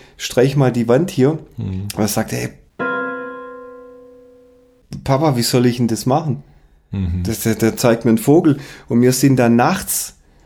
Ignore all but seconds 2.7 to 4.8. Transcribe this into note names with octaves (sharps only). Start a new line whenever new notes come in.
C4 B4 F5 G#6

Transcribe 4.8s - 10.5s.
Papa, wie soll ich denn das machen? Mhm. Das, der, der zeigt mir einen Vogel. Und wir sind dann nachts